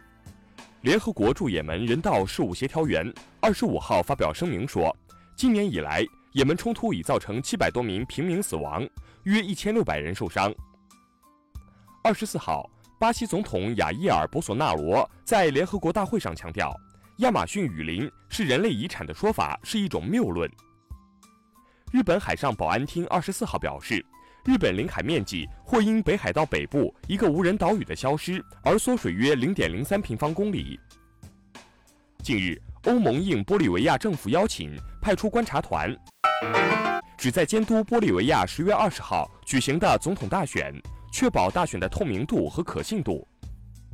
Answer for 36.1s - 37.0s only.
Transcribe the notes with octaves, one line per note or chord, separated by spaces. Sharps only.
D#5 F#5 G5 E6
A2 A#3
D#3 F3 G3 G4 A#4 D5
A3 C6 F#6 D7
F4 G4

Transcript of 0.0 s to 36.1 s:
联合国驻也门人道事务协调员二十五号发表声明说，今年以来，也门冲突已造成七百多名平民死亡，约一千六百人受伤。二十四号，巴西总统雅伊尔·博索纳罗在联合国大会上强调，亚马逊雨林是人类遗产的说法是一种谬论。日本海上保安厅二十四号表示。日本领海面积或因北海道北部一个无人岛屿的消失而缩水约零点零三平方公里。近日，欧盟应玻利维亚政府邀请，派出观察团，